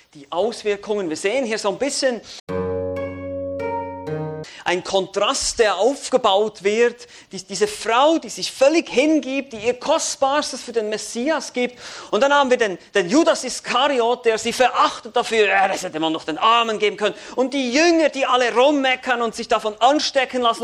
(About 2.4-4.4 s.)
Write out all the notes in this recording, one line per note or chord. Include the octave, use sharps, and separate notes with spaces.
F#2
C#5
A#4
D#3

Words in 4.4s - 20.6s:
ein Kontrast, der aufgebaut wird. Die, diese Frau, die sich völlig hingibt, die ihr Kostbarstes für den Messias gibt. Und dann haben wir den, den Judas Iskariot, der sie verachtet dafür, ja, das hätte man noch den Armen geben können. Und die Jünger, die alle rummeckern und sich davon anstecken lassen.